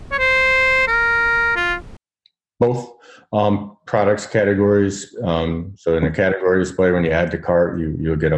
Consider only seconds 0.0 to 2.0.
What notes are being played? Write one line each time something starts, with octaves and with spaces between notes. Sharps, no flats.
C#5
C5
A#4
F4